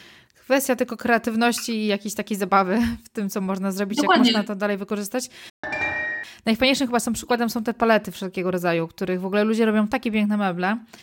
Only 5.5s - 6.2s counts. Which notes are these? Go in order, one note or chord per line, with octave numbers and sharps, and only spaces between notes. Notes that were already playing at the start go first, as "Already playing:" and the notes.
A6
D7
A#6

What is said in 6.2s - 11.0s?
Najfajniejszym chyba są przykładem są te palety wszelkiego rodzaju, których w ogóle ludzie robią takie piękne meble